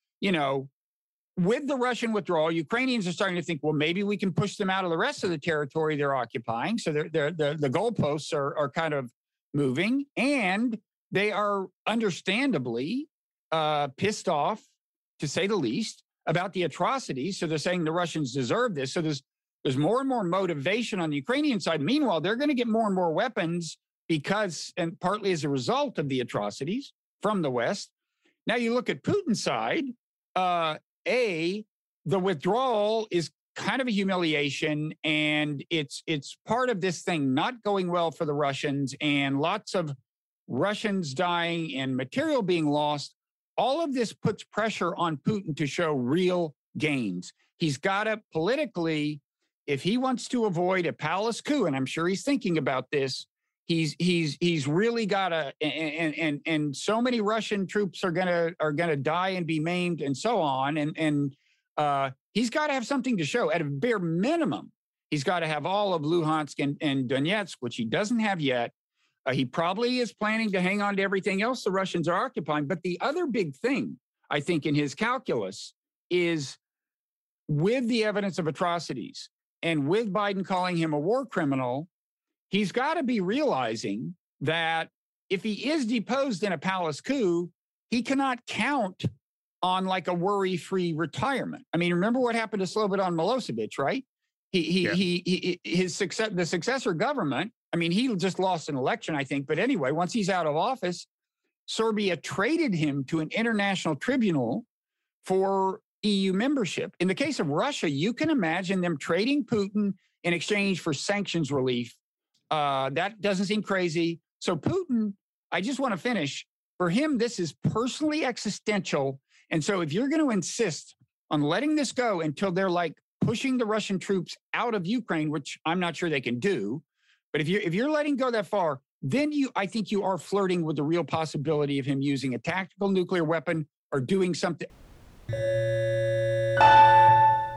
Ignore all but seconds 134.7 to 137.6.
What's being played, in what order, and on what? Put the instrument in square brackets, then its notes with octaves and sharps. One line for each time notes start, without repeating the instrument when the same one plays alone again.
[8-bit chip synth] A#2 C#5
[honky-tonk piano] A5 F#6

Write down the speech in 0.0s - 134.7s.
you know, with the Russian withdrawal, Ukrainians are starting to think, well, maybe we can push them out of the rest of the territory they're occupying. So they're, they're, they're, the goalposts are, are kind of moving, and they are understandably uh, pissed off, to say the least, about the atrocities. So they're saying the Russians deserve this. So there's there's more and more motivation on the Ukrainian side. Meanwhile, they're going to get more and more weapons because, and partly as a result of the atrocities from the West. Now you look at Putin's side. Uh, a the withdrawal is kind of a humiliation, and it's it's part of this thing not going well for the Russians, and lots of Russians dying and material being lost. All of this puts pressure on Putin to show real gains. He's got to politically if he wants to avoid a palace coup, and I'm sure he's thinking about this, he's he's he's really got to and and and so many Russian troops are gonna are gonna die and be maimed and so on, and and uh, he's got to have something to show at a bare minimum. He's got to have all of Luhansk and, and Donetsk, which he doesn't have yet. Uh, he probably is planning to hang on to everything else the Russians are occupying. But the other big thing, I think, in his calculus is with the evidence of atrocities and with Biden calling him a war criminal, he's got to be realizing that if he is deposed in a palace coup, he cannot count on like a worry free retirement. I mean, remember what happened to Slobodan Milosevic, right? He, he, yeah. he, he, his success, the successor government. I mean, he just lost an election, I think. But anyway, once he's out of office, Serbia traded him to an international tribunal for EU membership. In the case of Russia, you can imagine them trading Putin in exchange for sanctions relief. Uh, that doesn't seem crazy. So, Putin, I just want to finish. For him, this is personally existential. And so, if you're going to insist on letting this go until they're like pushing the Russian troops out of Ukraine, which I'm not sure they can do, but if you're if you're letting go that far, then you I think you are flirting with the real possibility of him using a tactical nuclear weapon or doing something